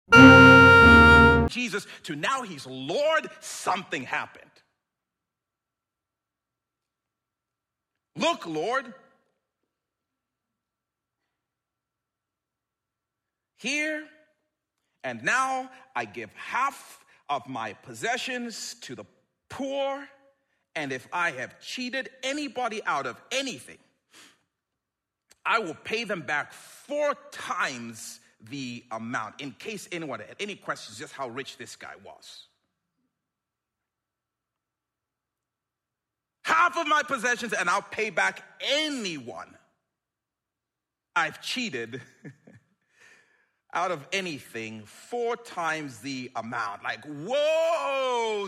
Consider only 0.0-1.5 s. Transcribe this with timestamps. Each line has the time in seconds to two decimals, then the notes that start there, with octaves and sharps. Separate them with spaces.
0.13 F#2 C3 C4 A#4
0.79 D#2 C#3 A#3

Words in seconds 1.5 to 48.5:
Jesus to now he's Lord? Something happened. Look, Lord, here and now I give half of my possessions to the poor, and if I have cheated anybody out of anything, I will pay them back four times the amount in case anyone had any questions just how rich this guy was. Half of my possessions, and I'll pay back anyone I've cheated out of anything four times the amount. Like, whoa,